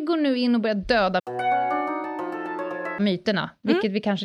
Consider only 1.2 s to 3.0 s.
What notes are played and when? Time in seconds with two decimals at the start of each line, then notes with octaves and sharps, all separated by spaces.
1.27 B2
1.39 F#5
1.51 C#4
1.70 D4
1.87 D#4
2.04 A5
2.19 F3
2.32 A4
2.46 A5
2.59 C#5
2.71 F3
2.85 E5